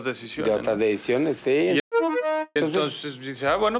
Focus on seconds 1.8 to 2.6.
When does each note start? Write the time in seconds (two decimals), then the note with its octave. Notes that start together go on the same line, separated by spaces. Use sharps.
1.94 A#4
2.01 E4
2.08 D#4
2.15 B4
2.22 D#4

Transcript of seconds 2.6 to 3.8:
entonces, dice, ah, bueno,